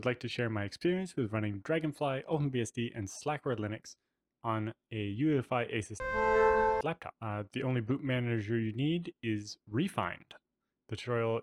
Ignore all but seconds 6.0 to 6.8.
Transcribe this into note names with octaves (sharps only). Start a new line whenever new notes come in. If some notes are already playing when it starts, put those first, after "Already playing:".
Already playing: C5
A3
A4
A3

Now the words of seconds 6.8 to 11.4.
laptop. Uh, the only boot manager you need is Refind. The tutorial